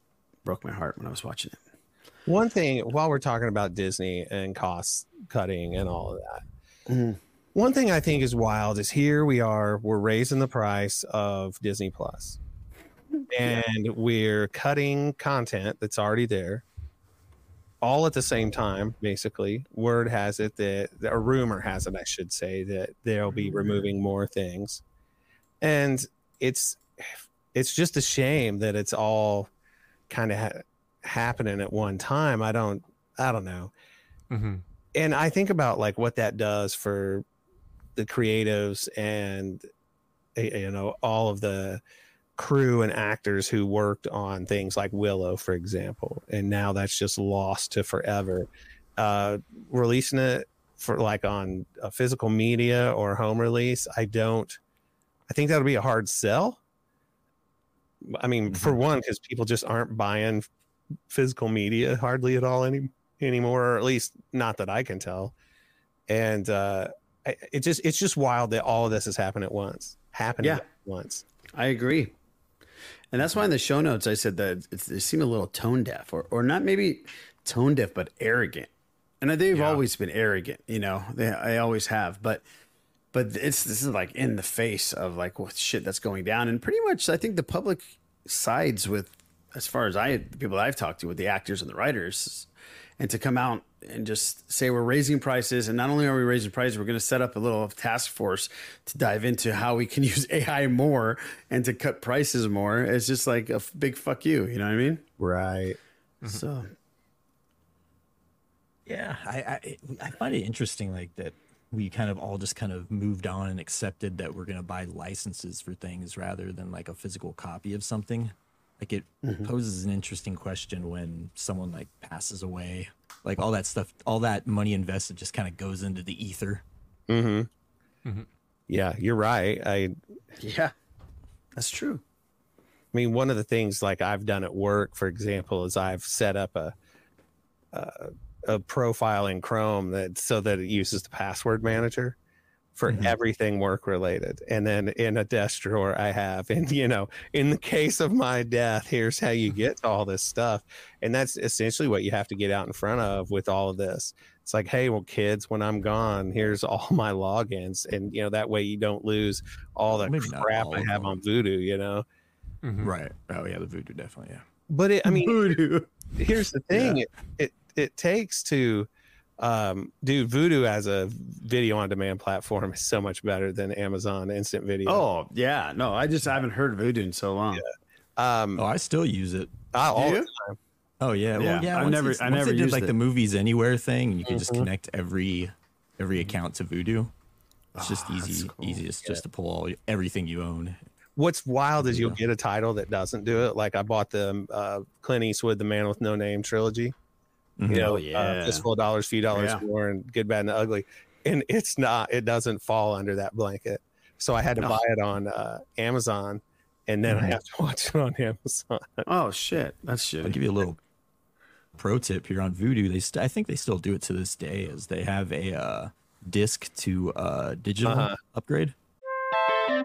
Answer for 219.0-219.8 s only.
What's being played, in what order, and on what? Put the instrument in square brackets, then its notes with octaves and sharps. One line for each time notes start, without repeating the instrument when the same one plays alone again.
[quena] C5
[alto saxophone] E5 [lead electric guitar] A5
[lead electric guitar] A4
[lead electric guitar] C4 [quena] D5